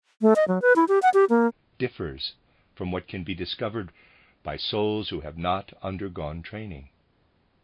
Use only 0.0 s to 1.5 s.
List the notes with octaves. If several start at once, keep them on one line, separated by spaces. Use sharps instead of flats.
A3
D#5
F#3
B4
E4
G4
F#5
G4
A#3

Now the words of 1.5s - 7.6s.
differs from what can be discovered by souls who have not undergone training.